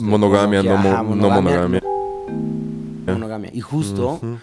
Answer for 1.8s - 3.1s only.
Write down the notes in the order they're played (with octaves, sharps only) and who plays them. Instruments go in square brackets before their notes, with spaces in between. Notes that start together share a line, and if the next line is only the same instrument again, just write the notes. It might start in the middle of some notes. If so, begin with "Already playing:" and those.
[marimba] G4 B4 G5 G#5
D#3 A3 B3 E4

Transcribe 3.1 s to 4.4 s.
no monogamia. Y justo